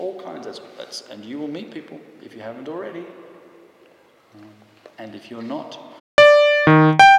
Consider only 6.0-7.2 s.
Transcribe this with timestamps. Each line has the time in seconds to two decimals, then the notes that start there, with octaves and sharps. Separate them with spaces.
6.18 D5
6.67 D#3
6.99 G5